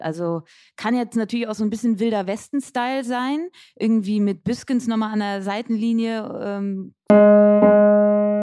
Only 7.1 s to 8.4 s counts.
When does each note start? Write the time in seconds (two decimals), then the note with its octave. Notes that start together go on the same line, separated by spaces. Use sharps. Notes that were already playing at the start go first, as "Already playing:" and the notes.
Already playing: G#3
7.62 G#3